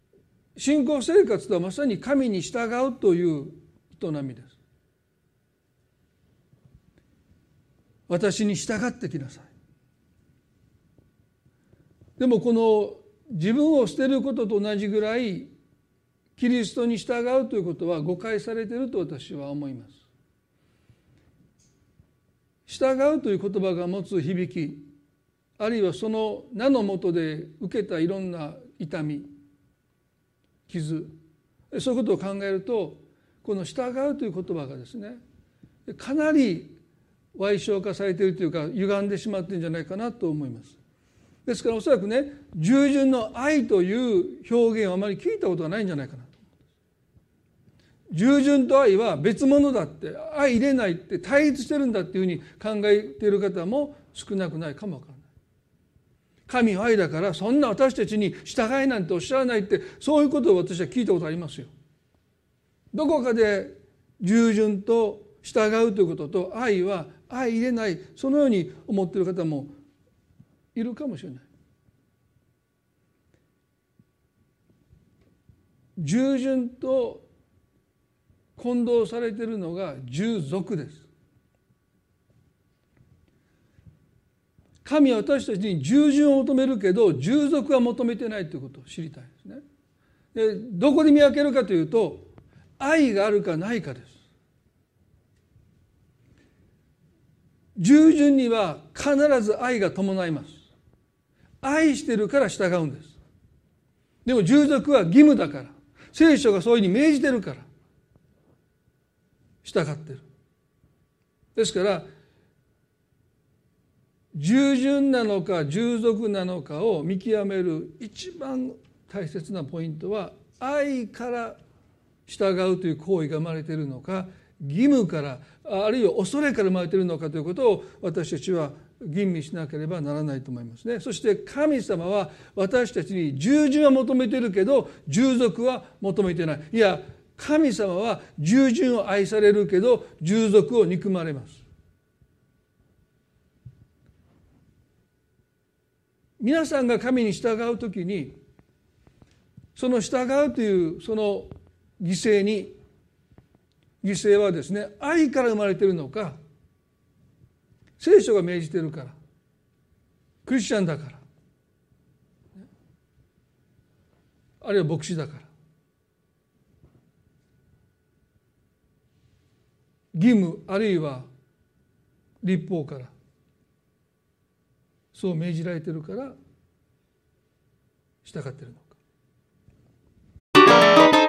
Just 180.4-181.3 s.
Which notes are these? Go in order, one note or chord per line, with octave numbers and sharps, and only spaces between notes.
D4 F#4 G4
A#3 B3 G#4 A#4 D5
A3
D#4 B4
D#4 A4 C5